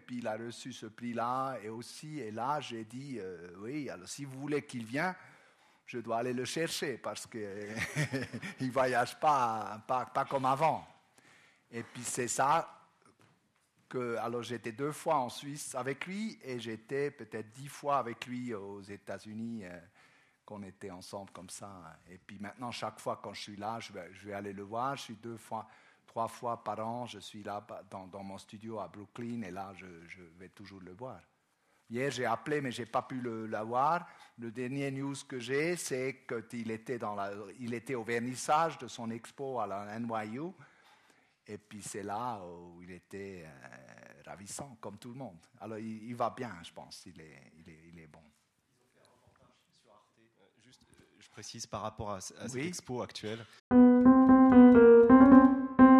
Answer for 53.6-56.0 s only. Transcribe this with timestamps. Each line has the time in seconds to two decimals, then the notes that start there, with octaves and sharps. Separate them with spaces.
53.71 B3
54.05 C4
54.29 C4
54.52 B3
54.75 A#3
55.09 C4
55.20 C#4
55.31 C4
55.79 C4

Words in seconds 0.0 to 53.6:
puis il a reçu ce prix-là, et aussi, et là, j'ai dit, euh, oui, alors si vous voulez qu'il vienne, je dois aller le chercher parce qu'il ne voyage pas, pas, pas, comme avant. Et puis c'est ça alors j'étais deux fois en Suisse avec lui et j'étais peut-être dix fois avec lui aux États-Unis, euh, qu'on était ensemble comme ça. Et puis maintenant, chaque fois quand je suis là, je vais, aller le voir. Je suis deux fois, trois fois par an, je suis là dans, dans mon studio à Brooklyn et là, je, vais toujours le voir. Hier, j'ai appelé, mais je n'ai pas pu le, l'avoir. Le dernier news que j'ai, c'est qu'il était, était au vernissage de son expo à la NYU. Et puis c'est là où il était euh, ravissant, comme tout le monde. Alors il, il va bien, je pense. Il est, il est, il est bon. Juste, euh, je précise par rapport à, à cette Oui. expo actuelle,